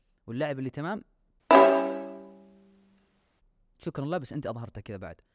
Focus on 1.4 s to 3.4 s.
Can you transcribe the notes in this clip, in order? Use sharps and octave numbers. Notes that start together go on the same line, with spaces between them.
G3 C#4 E4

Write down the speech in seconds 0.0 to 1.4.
واللاعب اللي تمام